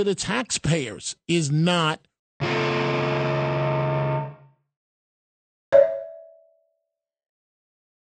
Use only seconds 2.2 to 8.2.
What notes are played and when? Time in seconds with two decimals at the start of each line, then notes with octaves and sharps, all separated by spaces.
2.41 C#3 F4 A4
5.72 C#5 D5 E5